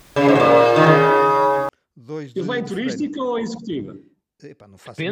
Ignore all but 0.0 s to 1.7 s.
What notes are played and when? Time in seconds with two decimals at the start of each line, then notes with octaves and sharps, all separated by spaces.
0.16 C#3
0.28 G#2
0.35 C3
0.40 A#2
0.76 D#3
0.86 C#3